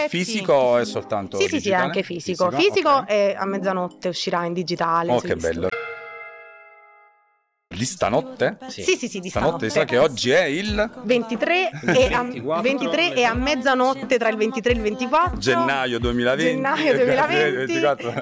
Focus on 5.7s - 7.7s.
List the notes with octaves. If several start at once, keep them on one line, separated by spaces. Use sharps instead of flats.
G#4 A#4 E5 F5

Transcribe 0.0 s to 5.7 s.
è fisico o è soltanto Sì, sì, sì, è digitale? anche fisico. Fisico, Fisico, ok. e a mezzanotte uscirà in digitale. Oh, che bello.